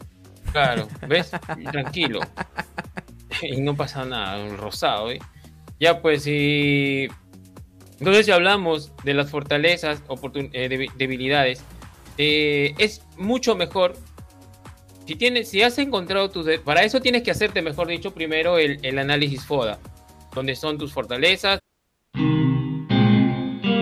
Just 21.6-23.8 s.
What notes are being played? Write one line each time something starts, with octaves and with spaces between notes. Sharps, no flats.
C2 C3 D#3
C2 A#2 G#3 C4
G3 A#3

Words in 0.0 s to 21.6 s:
claro, ¿ves? Tranquilo. y no pasa nada, el rosado, ¿eh? Ya pues, si... Entonces, si hablamos de las fortalezas, eh, debilidades, eh, es mucho mejor si, tienes, si has encontrado tus... Para eso tienes que hacerte, mejor dicho, primero el, análisis FODA. Donde son tus fortalezas,